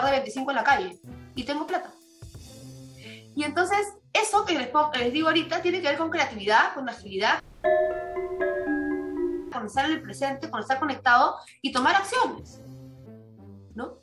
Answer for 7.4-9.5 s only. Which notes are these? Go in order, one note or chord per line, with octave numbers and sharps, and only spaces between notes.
F#4 D#5 F5
B4
F#4
F#4 D5 E5
D4
F#4
F4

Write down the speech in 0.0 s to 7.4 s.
de 25 en la calle. Y tengo plata. Y entonces, eso que les, les, digo ahorita tiene que ver con creatividad, con agilidad,